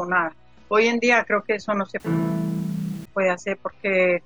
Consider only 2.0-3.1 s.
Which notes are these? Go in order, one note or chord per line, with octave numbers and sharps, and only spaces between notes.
C2 E3 A3